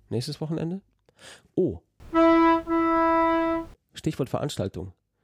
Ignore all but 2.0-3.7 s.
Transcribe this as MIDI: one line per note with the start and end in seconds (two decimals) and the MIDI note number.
2.15 2.55 64
2.68 3.58 64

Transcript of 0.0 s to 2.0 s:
Nächstes Wochenende? Oh,